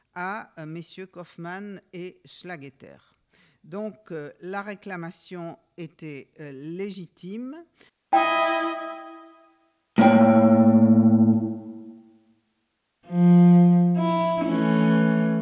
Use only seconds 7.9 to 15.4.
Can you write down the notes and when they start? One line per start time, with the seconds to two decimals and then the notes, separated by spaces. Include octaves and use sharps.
8.13 E4 D#5 G5
9.98 A2 A#3 E4 C#5 G5
13.07 F3
13.97 E4
14.45 E3 A3 C#4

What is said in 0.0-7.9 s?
à euh, messieurs Kaufmann et Schlageter. Donc euh, la réclamation était euh, légitime,